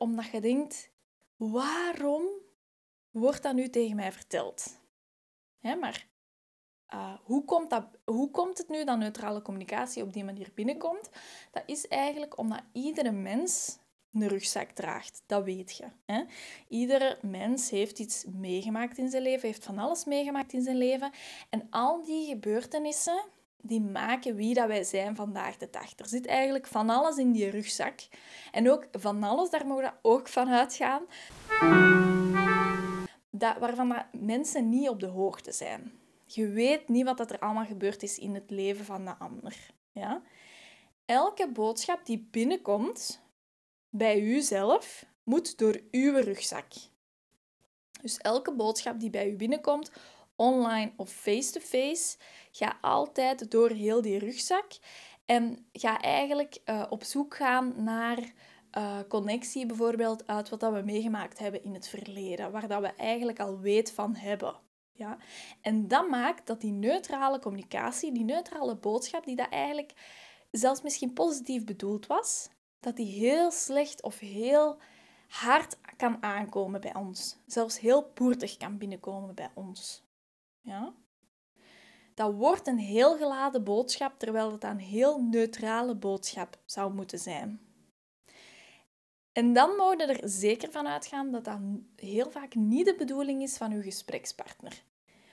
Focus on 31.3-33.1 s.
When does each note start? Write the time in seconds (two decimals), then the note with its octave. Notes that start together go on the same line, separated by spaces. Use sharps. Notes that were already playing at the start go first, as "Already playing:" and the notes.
31.51 A4
31.61 E3 G4
31.71 F#3 F#4
32.35 G4
32.47 A4
32.59 G4